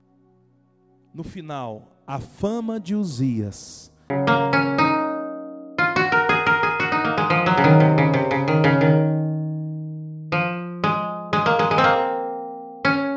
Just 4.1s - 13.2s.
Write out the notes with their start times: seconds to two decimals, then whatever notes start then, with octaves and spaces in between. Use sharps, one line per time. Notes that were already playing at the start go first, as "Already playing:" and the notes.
Already playing: C#3 F#3
4.27 A#3
4.53 C#4
4.78 D#4
5.78 F4
5.96 F#4
6.12 A#4
6.29 G#4
6.46 A#4
6.63 G#4
6.80 F#4
6.92 D#4
7.04 A#3
7.18 G#3
7.30 F3
7.46 F#3
7.57 C#3
7.64 D#3
7.80 C3
7.98 C#3
8.13 C3
8.31 C#3
8.48 D#3
8.64 C#3
8.81 D#3
10.32 F3
10.84 G#3
11.33 G#3
11.46 A#3
11.59 G#3
11.71 G#3
11.78 C4
11.84 A#3
12.85 C#4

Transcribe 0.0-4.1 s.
no final, a fama de Uzias